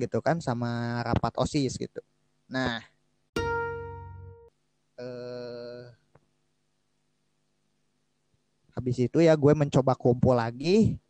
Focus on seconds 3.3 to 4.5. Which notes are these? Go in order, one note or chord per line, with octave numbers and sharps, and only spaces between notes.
C#2 F#2 A#4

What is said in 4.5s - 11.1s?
eh habis itu ya gue mencoba kumpul lagi